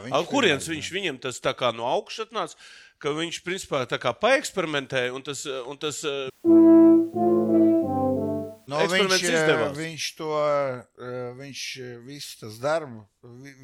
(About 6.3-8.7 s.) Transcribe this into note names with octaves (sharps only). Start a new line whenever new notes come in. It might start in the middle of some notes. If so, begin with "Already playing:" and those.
A2 E3 E4
A2 E3 F4
E4
G2 D3 C4
A3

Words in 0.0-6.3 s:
viņš A, Kurienes viņš viņam tas tā kā no augšas atnāca, ka viņš principā tā kā paeksperimentēja un tas, un tas No,